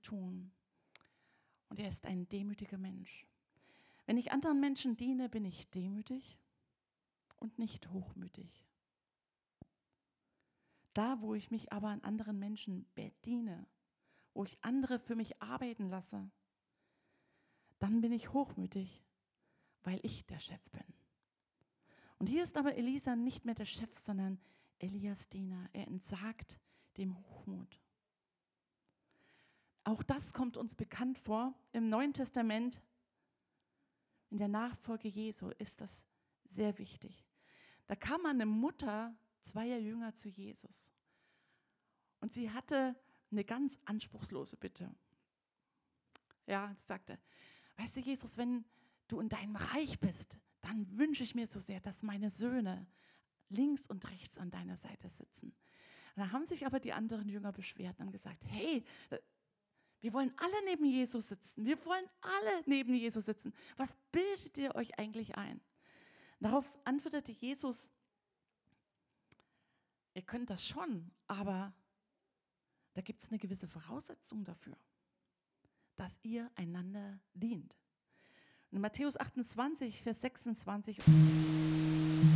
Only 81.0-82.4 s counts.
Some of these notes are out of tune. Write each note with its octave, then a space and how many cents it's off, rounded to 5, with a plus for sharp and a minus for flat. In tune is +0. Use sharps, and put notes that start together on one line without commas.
D#3 +15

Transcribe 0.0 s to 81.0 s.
tun. Und er ist ein demütiger Mensch. Wenn ich anderen Menschen diene, bin ich demütig und nicht hochmütig. Da, wo ich mich aber an anderen Menschen bediene, wo ich andere für mich arbeiten lasse, dann bin ich hochmütig, weil ich der Chef bin. Und hier ist aber Elisa nicht mehr der Chef, sondern Elias Diener. Er entsagt dem Hochmut. Auch das kommt uns bekannt vor. Im Neuen Testament, in der Nachfolge Jesu, ist das sehr wichtig. Da kam eine Mutter zweier Jünger zu Jesus. Und sie hatte eine ganz anspruchslose Bitte. Ja, sie sagte, weißt du, Jesus, wenn du in deinem Reich bist, dann wünsche ich mir so sehr, dass meine Söhne links und rechts an deiner Seite sitzen. Und da haben sich aber die anderen Jünger beschwert und gesagt, hey, wir wollen alle neben Jesus sitzen. Wir wollen alle neben Jesus sitzen. Was bildet ihr euch eigentlich ein? Darauf antwortete Jesus, ihr könnt das schon, aber da gibt es eine gewisse Voraussetzung dafür, dass ihr einander dient. In Matthäus 28, Vers 26